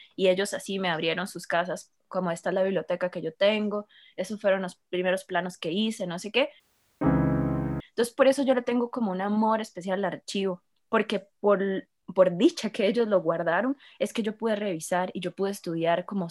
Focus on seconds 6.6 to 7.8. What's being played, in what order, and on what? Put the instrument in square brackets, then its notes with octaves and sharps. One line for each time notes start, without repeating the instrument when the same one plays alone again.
[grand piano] C#2 C#3 E3 C4 D#4